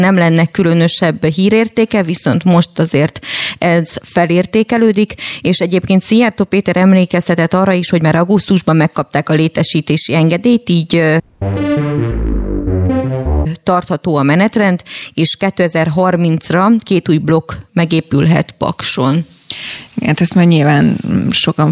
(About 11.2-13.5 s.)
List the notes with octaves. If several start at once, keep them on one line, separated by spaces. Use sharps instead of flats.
G2
D4
D3
A#2
A1
G1
F#2
C4
C3
D2